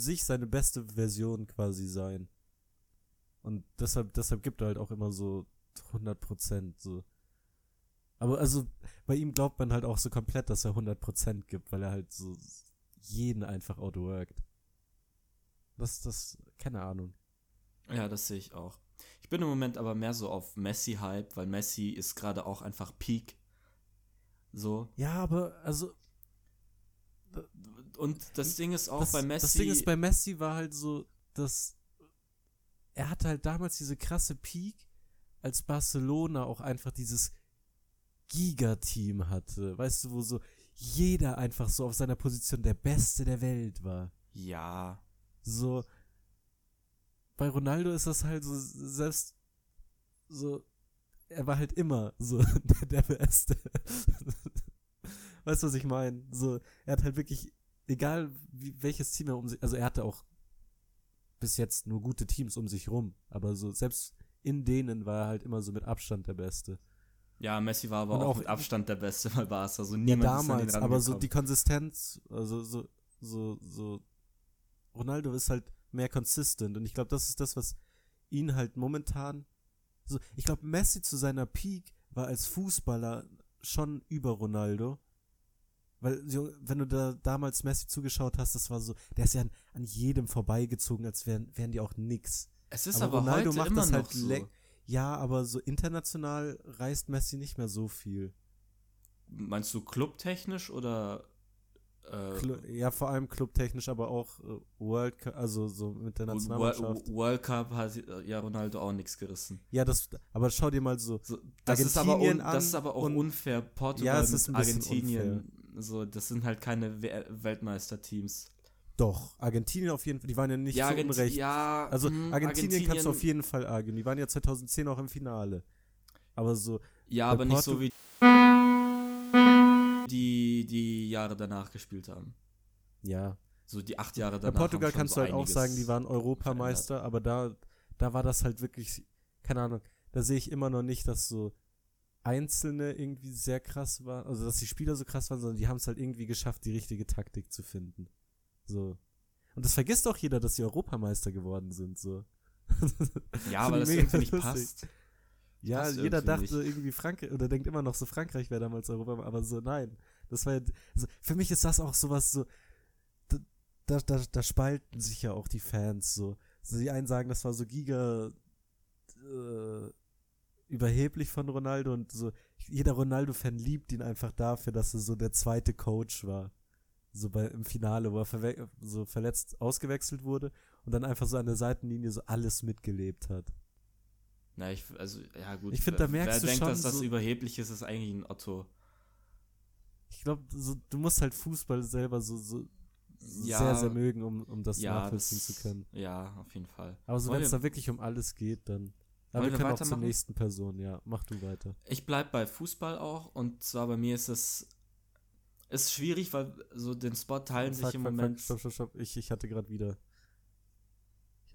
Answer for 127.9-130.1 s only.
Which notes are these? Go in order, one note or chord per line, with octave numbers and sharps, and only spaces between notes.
B3
B3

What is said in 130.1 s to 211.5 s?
die, die Jahre danach gespielt haben. ja. So die acht Jahre Bei danach. Portugal haben schon kannst so du halt auch sagen, die waren Europameister, aber da, da war das halt wirklich, keine Ahnung, da sehe ich immer noch nicht, dass so Einzelne irgendwie sehr krass waren, also dass die Spieler so krass waren, sondern die haben es halt irgendwie geschafft, die richtige Taktik zu finden. So. Und das vergisst auch jeder, dass sie Europameister geworden sind, so. Ja, ich das irgendwie nicht lustig. passt. Ja, Passt jeder irgendwie dachte irgendwie Frankreich oder denkt immer noch so Frankreich wäre damals Europa, aber so nein. Das war ja, also für mich ist das auch sowas so, da, da, da, da spalten sich ja auch die Fans so. so. Die einen sagen, das war so giga äh, überheblich von Ronaldo und so. Jeder Ronaldo-Fan liebt ihn einfach dafür, dass er so der zweite Coach war. So bei, im Finale, wo er verwe so verletzt ausgewechselt wurde und dann einfach so an der Seitenlinie so alles mitgelebt hat. Na, ich, also, ja, gut. Ich finde, da merkst wer du denkt, schon dass das so- überheblich ist, ist eigentlich ein Otto. Ich glaube, so, du musst halt Fußball selber so, so Ja. sehr, sehr mögen, um, um das ja, nachvollziehen das, zu können. Ja, auf jeden Fall. Aber so, wenn es da wirklich um alles geht, dann. Aber Wollen wir können auch zur nächsten Person, ja. Mach du weiter. Ich bleib bei Fußball auch und zwar bei mir ist es ist schwierig, weil so den Spot teilen sich Fuck, im fuck, Moment. fuck, stopp, stopp, stopp. Ich, ich hatte gerade wieder. Ich